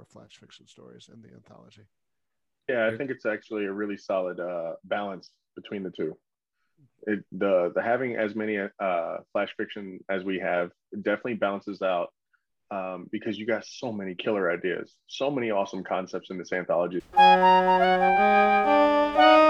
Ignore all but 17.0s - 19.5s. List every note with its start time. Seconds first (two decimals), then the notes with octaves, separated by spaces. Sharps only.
17.17 F#3 G#5
17.42 A#5
17.67 A#5
17.79 F5
17.84 F#5
18.00 G5
18.17 G#3
18.67 D4
19.17 D#4 F#5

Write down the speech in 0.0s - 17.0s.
of flash fiction stories in the anthology. Yeah, I think it's actually a really solid uh, balance between the two. It, the the having as many uh, flash fiction as we have definitely balances out um, because you got so many killer ideas, so many awesome concepts in this anthology